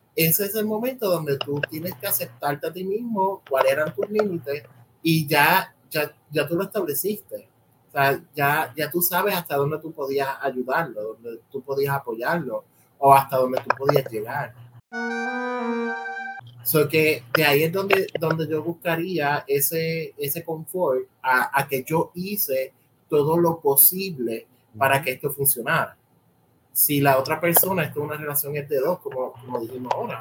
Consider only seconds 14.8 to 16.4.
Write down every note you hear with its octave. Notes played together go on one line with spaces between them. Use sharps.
A#3 F#5
G5
B3 G5
A#3